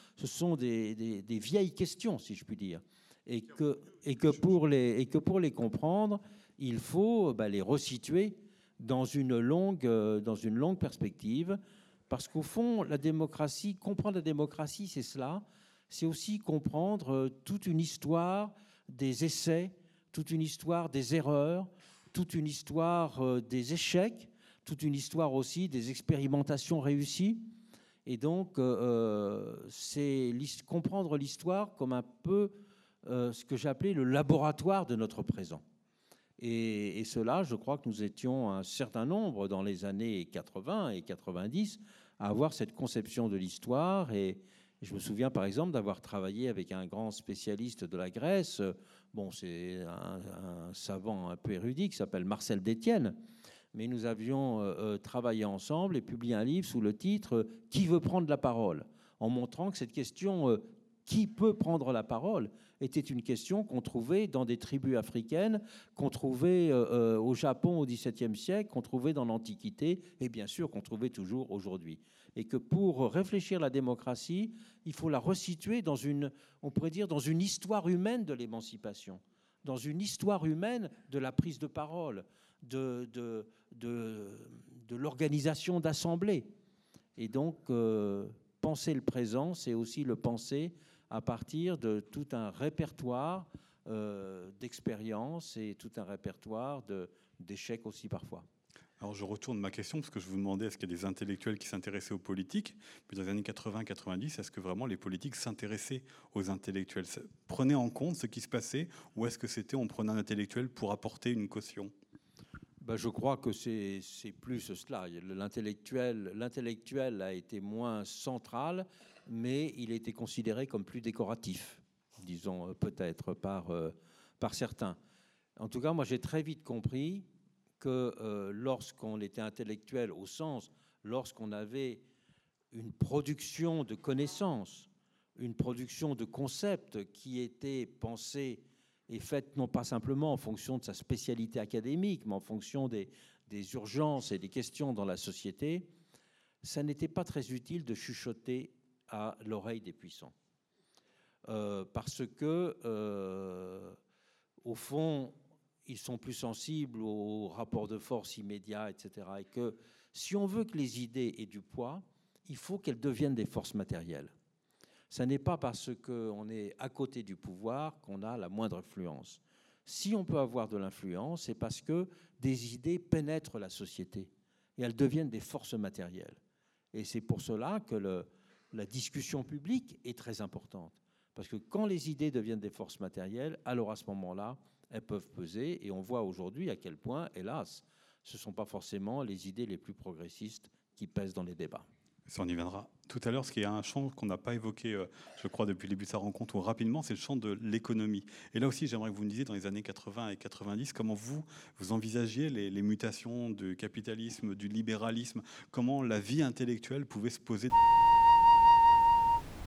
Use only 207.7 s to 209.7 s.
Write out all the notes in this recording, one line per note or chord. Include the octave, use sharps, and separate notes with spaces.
A#5